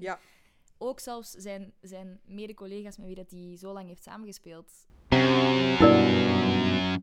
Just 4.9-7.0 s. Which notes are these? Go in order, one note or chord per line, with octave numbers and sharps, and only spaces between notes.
F#2 C3 A#5
G2 B2 E4 A#4 D5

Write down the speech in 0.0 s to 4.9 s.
Ja, Ook zelfs zijn, zijn mede-collega's met wie dat hij zo lang heeft samengespeeld.